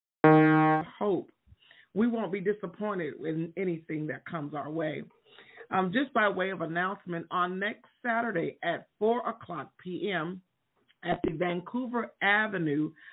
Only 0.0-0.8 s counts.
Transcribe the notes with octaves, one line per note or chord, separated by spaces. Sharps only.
D#3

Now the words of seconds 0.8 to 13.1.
hope we won't be disappointed in anything that comes our way. Um, just by way of announcement, on next Saturday at 4 o'clock p.m. at the Vancouver Avenue